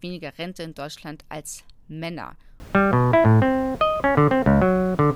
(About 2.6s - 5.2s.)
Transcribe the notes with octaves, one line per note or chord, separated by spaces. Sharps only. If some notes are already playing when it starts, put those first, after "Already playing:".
G3
B2
E4
A2
C4
D#5
C#4
D3
C4
C#2
F#3
D3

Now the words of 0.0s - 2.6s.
weniger Rente in Deutschland als Männer.